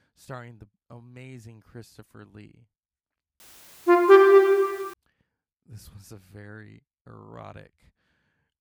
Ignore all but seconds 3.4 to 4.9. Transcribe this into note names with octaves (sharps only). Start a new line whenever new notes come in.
F4
G4
G4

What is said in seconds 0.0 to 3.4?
starring the amazing Christopher Lee.